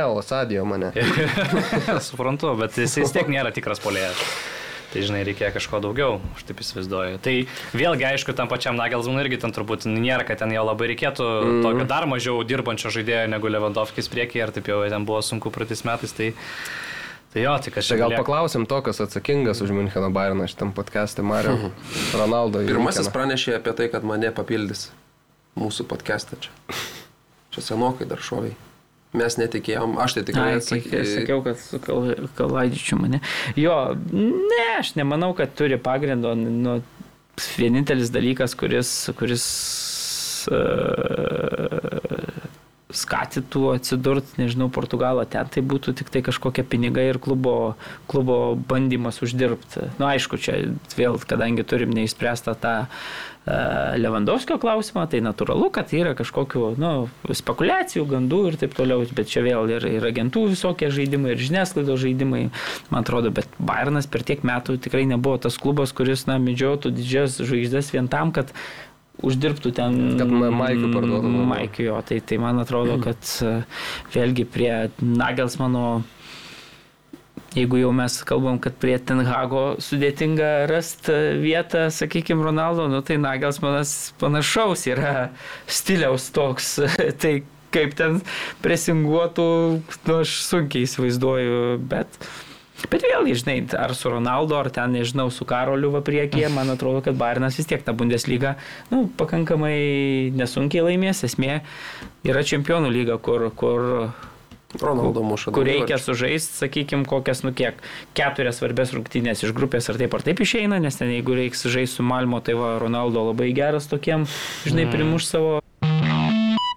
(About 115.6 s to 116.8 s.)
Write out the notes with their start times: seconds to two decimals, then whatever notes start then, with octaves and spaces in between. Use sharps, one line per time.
115.83 D#3
116.02 D#2
116.29 A3
116.57 B5